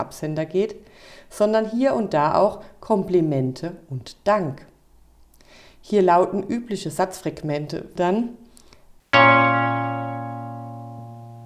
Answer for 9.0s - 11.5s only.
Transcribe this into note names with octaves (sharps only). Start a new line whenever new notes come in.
A#2 C#4 C#5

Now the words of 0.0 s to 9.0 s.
Absender geht, sondern hier und da auch Komplimente und Dank. Hier lauten übliche Satzfragmente dann